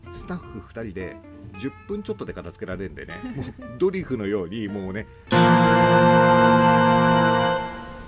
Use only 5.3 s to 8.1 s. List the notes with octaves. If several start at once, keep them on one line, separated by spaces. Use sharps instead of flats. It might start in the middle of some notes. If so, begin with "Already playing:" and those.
A#2 E3 F3 A#3 C5 A5 F#6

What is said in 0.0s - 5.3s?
スタッフ2人で 10分ちょっとで片付けられるんでね。もうドリフのようにもうね